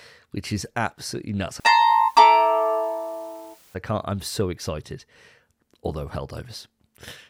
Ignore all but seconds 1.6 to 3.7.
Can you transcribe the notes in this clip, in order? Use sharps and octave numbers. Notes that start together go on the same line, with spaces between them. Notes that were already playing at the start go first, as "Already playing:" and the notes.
A5 A#5 C6
E4 A4 A#5 D6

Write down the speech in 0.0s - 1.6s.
which is absolutely nuts.